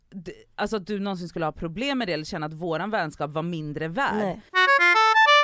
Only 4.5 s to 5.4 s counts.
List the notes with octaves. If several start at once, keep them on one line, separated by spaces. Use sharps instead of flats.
F#4
C#5
F4
A4
A5
D5